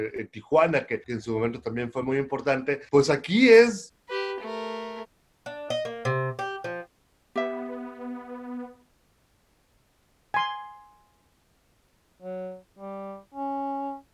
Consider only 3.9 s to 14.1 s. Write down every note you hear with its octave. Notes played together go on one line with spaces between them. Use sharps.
G4 B4
A3 A#4
D4
D#5
A#3
C3
G4
F3
B3 G4 E5
G#5 C6
F#3
G3
C#4